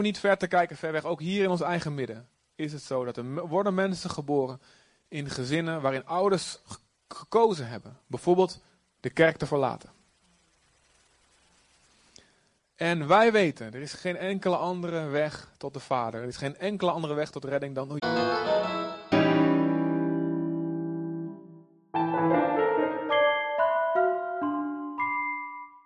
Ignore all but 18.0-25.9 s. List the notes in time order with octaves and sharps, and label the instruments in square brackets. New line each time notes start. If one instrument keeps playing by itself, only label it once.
[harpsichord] E3 A#3 F4 F#4 B4
B3 F4 C5 G#5 C6
A4 B4
F#3 G#3 D#4
E4 E5
[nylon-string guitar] E3 G3 C#4 D#4 G4
[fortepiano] E3 G5 A5
E3 B4
D4 F4 A#4 C5
A4 A#4
D#4 A#4 C5
[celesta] D5 A5 D6 G#6 C7 G7
E5 B5 C6 F#6
F#4 F5 F6
D4 C6
B5 D6 C7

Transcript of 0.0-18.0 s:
niet ver te kijken, ver weg. Ook hier in ons eigen midden is het zo dat er worden mensen geboren in gezinnen waarin ouders gekozen hebben. Bijvoorbeeld de kerk te verlaten. En wij weten, er is geen enkele andere weg tot de Vader. Er is geen enkele andere weg tot redding dan door